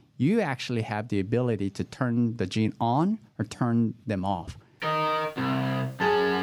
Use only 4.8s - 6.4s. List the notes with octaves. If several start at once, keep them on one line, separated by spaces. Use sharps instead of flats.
A#4 D#5
C2 C3
F#2 C#4 G#4 A5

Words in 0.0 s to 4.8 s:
you actually have the ability to turn the gene on or turn them off.